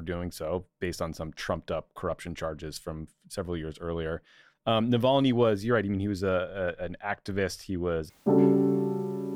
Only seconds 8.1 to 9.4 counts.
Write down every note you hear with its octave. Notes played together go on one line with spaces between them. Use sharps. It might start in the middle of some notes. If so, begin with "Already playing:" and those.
C#3 G3 D4 F#4 A4